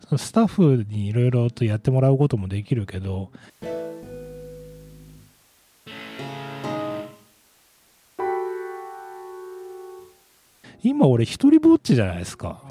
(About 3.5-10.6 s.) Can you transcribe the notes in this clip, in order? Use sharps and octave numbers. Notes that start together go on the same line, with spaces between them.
E3 A3 B4 D5 E5
G#1 B3
A3 C#4
C#3
C2 A2 G#3 D#4
F#4 G4 A4 G5 B5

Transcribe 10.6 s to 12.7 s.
今俺一人ぼっちじゃないですか。